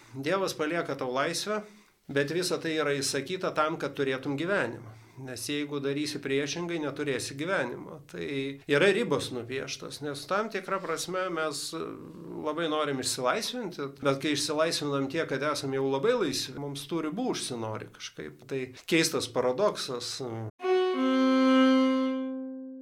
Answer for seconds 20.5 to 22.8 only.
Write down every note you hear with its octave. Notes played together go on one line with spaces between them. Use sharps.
F#4
C4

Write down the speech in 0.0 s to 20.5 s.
Dievas palieka tau laisvę, bet visa tai yra įsakyta tam, kad turėtum gyvenimą. Nes jeigu darysi priešingai, neturėsi gyvenimo. Tai yra ribos nupieštos, nes tam tikrą prasme mes labai norim išsilaisvinti, bet kai išsilaisvinam tie, kad esame jau labai laisvi, mums tų ribų užsinori kažkaip. Tai keistas paradoksas,